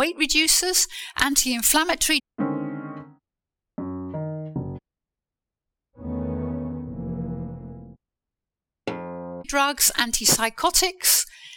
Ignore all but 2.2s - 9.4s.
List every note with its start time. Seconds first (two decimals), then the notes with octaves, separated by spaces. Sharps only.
2.38 D3 D#3 G#3 C4 C#4
3.78 F#2
4.14 D#3
4.56 F#1
5.98 E2 D#3 A3 B3 C#4
6.87 F1 E3 A#3
8.87 F2